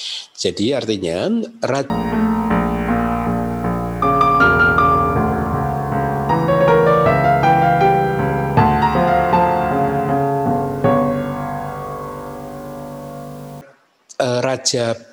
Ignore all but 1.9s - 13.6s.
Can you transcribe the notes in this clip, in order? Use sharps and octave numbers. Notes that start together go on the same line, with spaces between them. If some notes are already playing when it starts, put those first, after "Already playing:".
Already playing: A#1 A#2 A3 A#5
A3
A#1
A#2
A#1
A#1
C#3 D6
D6
E1 F6
F6
C#3 D6
D2
C#2
C#2
E3 A#5
C#5
C#5
E3 A#4
D5
C#2 E5
F5
E3 G5
F5
G3 G5
C#2
D2 A5
A#5
F3
F5
F3 A5
C#3
C#3
G1
G1 C#5